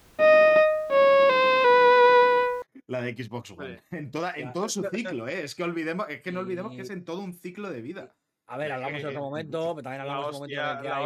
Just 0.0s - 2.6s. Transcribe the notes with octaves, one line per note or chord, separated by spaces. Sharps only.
D#5
C#5
C5
B4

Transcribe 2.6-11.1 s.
la de Xbox One. En, toda, en todo su ciclo, ¿eh? Es que, olvidemos, es que no olvidemos que es en todo un ciclo de vida. A ver, hablamos de otro momento, pero también La hablamos de un momento en hostia, el que la hay...